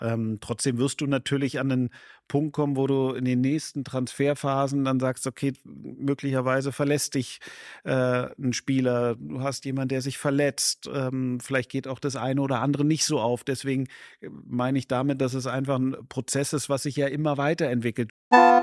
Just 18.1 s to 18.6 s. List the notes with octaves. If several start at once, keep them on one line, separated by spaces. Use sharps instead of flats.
B3 F4 A5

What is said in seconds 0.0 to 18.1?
Ähm, trotzdem wirst du natürlich an den Punkt kommen, wo du in den nächsten Transferphasen dann sagst, okay, möglicherweise verlässt dich äh, ein Spieler, du hast jemand, der sich verletzt, ähm, vielleicht geht auch das eine oder andere nicht so auf. Deswegen meine ich damit, dass es einfach ein Prozess ist, was sich ja immer weiterentwickelt.